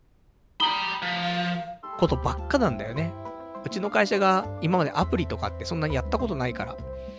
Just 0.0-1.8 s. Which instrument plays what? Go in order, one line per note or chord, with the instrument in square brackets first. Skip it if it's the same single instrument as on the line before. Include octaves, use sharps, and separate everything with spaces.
[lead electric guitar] G5 B5 [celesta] A#5 D#6 G7
[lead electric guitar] F3
[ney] F5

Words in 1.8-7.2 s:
ことばっかなんだよね。うちの会社が今までアプリとかってそんなにやったことないから、